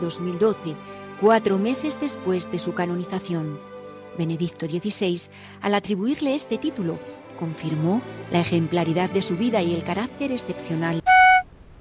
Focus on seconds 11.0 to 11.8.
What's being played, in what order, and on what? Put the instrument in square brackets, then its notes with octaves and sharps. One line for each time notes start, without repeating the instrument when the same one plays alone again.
[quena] F#5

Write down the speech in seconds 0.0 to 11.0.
2012, cuatro meses después de su canonización. Benedicto XVI, al atribuirle este título, confirmó la ejemplaridad de su vida y el carácter excepcional